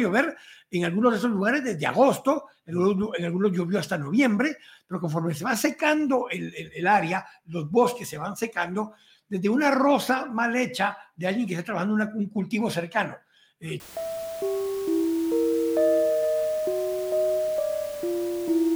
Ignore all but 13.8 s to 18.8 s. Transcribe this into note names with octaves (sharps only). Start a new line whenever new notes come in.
E5
G4
E4
A#4
D#5
D#5
F#4
D#5
D5
F4
E4